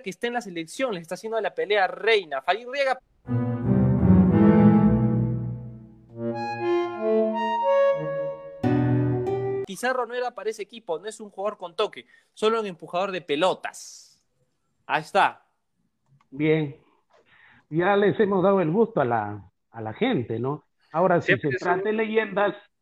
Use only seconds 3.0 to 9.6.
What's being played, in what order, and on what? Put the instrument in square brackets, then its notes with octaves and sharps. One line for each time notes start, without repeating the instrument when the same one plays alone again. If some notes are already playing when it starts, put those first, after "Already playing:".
[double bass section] A#2 B3
E2 C3 G3
E2 G2 E3 F#3
A#2 E3 G#3 A3
B1
[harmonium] A#2
G#5
F4
A3
A#5
C#5
D#3
[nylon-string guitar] E2 B2 D4 F#4
G4